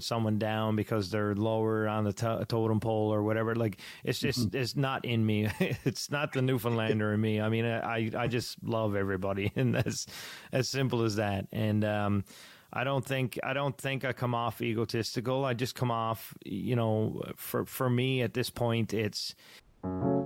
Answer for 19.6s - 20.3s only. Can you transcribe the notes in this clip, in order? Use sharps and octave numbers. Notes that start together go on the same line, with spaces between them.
F#2
C#3 F#3 A3 C#4